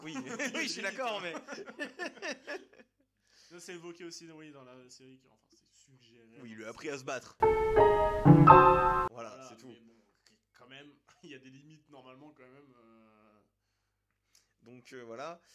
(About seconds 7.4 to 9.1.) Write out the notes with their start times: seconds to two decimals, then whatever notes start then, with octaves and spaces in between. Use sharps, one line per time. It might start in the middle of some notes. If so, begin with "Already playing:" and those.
7.42 A4
7.76 G#4 D#5 A#5
8.25 D3 E3
8.47 F#4 C5 A5 C6 D#6 E6